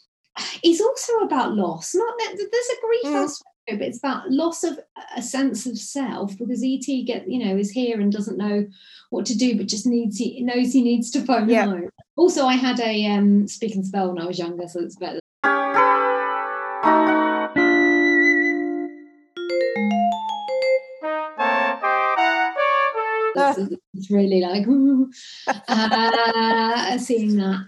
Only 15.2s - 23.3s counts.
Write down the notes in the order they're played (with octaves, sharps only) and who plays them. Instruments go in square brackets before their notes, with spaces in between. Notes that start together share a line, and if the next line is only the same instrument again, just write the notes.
[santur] C#4 G4 C#5
G4 A4 B4
A3 D#4 F#4
F#4 F#5
[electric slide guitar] D4 F4 [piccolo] B6
[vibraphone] F4
C5
A#4
G#3
F5
A5
G#5
C5
C5
[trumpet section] D#4
A3 A#3 C4 C#5 G5 A5
G4 C5 D#5 G5 C6 D6
E4 F#5 A#5
C#5 D5
A4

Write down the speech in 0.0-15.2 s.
he's also about loss. Not that there's a grief mm. aspect but it's about loss of a sense of self because ET get you know is here and doesn't know what to do, but just needs he knows he needs to phone yeah. home. Also, I had a um, speaking spell when I was younger, so it's better.